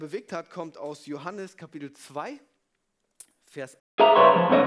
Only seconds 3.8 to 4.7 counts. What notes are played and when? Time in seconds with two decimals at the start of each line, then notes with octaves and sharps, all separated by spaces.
4.00 G#4 E5 A#5
4.15 C#3 G3 B4 C#5 E5 C6
4.36 F3
4.49 C2 A#2 D3 C#5 D#5